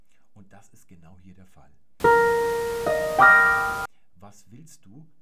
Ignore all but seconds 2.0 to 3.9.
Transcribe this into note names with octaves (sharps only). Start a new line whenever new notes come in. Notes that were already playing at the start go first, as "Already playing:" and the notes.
A#4
D#5
G5 B5 D6 D#6 F6 A#6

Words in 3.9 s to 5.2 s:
Was willst du?